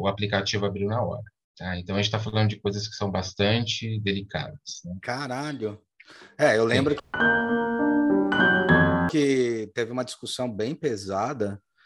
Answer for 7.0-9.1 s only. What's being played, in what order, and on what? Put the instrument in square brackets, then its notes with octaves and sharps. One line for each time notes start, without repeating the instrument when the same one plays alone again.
[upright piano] F#6
A#3 G6
A#3
D4
G3
F#6
F#3 G6
F2 G#6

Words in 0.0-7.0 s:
O aplicativo abriu na hora. Tá? Então a gente está falando de coisas que são bastante delicadas. Né? Caralho! É, eu lembro Sim.